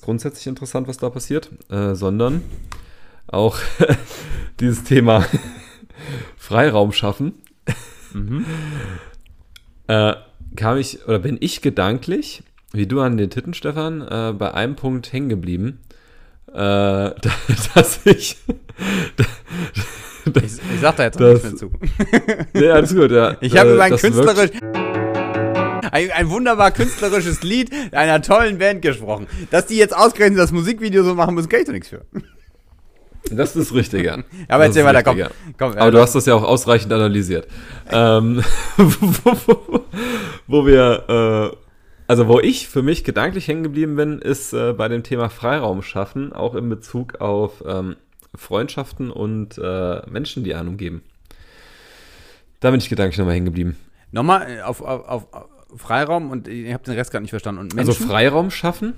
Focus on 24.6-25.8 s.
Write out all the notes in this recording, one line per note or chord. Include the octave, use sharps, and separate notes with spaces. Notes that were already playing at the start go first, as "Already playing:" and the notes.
Already playing: A2
F#3 A3 C#4
A2
F#3 A3 C#4
A2
F#3 B3 D4